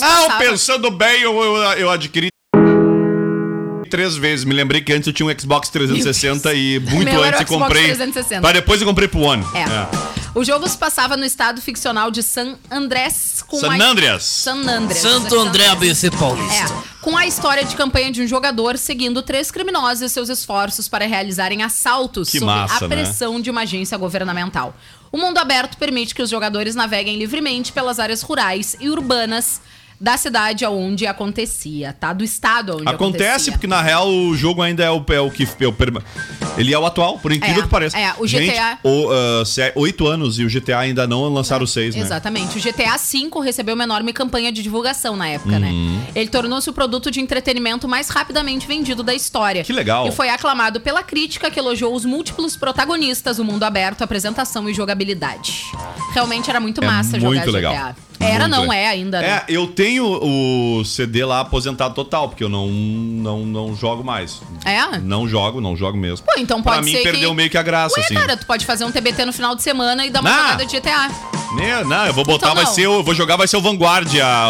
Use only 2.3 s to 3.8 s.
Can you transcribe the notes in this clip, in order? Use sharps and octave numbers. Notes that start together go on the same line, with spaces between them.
E3 G#3